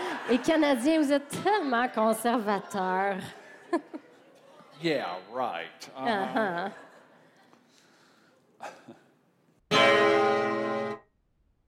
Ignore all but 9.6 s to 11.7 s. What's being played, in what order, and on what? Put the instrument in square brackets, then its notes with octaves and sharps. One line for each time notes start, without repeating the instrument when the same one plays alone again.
[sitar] A2 C3 G#3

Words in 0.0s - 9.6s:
les Canadiens, vous êtes tellement conservateurs. Yeah, right. Uh-huh.